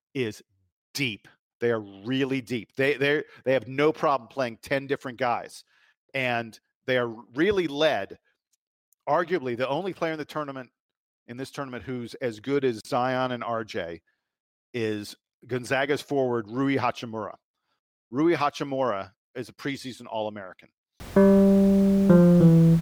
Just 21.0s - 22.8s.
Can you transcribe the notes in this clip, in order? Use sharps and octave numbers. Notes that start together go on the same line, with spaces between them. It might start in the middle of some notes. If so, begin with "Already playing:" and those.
G3
F3
E3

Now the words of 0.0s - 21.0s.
is deep. They are really deep. They they they have no problem playing 10 different guys. And they are really led arguably the only player in the tournament in this tournament who's as good as Zion and RJ is Gonzaga's forward Rui Hachimura. Rui Hachimura is a preseason All American